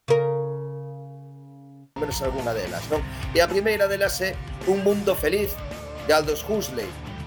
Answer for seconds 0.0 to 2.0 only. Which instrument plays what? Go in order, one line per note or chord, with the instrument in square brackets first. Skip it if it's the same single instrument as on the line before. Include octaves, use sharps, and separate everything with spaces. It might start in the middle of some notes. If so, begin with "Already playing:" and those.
[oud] C#3 A#4